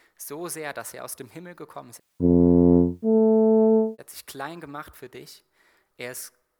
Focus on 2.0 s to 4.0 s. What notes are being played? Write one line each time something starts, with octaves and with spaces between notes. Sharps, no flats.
F2
A3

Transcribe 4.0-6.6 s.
Er hat sich klein gemacht für dich. Er ist